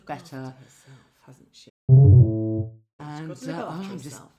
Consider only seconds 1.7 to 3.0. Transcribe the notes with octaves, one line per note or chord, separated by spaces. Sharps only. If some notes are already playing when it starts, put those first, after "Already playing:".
C3
C#3
G2
B2
A2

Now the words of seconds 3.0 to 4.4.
She's And got to look uh, after I'm just herself.